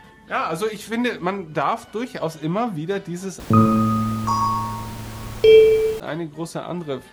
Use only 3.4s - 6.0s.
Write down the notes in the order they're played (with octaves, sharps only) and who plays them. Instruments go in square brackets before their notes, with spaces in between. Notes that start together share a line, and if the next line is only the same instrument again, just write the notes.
[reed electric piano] A2 D#6
[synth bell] A#5 C#6
A4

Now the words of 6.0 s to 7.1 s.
eine große andere